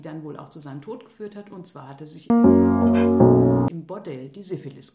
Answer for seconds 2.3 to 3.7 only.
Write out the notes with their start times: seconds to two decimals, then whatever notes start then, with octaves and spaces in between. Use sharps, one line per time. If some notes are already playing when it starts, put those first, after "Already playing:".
Already playing: A#3
2.44 F#2
2.82 A#3
3.20 B1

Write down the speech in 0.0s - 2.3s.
dann wohl auch zu seinem Tod geführt hat. Und zwar hat er sich